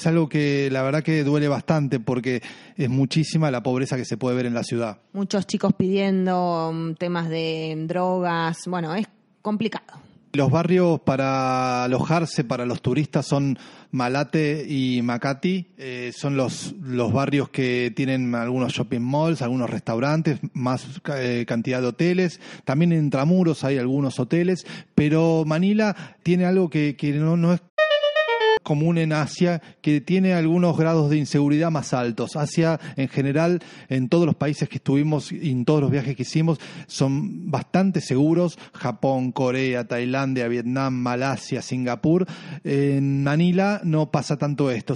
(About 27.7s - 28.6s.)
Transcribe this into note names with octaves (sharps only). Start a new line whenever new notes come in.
D#5
D5
D5
D#5
A#4
A4